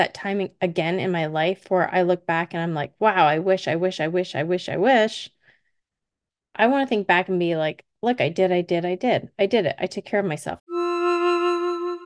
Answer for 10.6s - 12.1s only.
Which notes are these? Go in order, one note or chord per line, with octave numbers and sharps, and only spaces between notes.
F4 E6